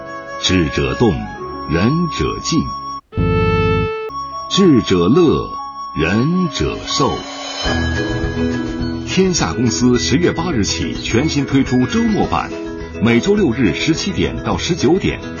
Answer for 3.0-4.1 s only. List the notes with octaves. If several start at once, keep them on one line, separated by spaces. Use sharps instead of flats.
G#1 F2 A4